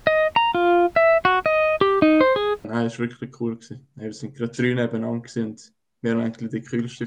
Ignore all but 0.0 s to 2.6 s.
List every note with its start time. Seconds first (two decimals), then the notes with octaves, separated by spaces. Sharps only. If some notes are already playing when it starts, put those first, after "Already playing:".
0.07 D#5
0.36 A#5
0.55 F4
0.96 E5
1.25 F#4
1.46 D#5
1.81 G4
2.02 D#4
2.21 C5
2.36 G#4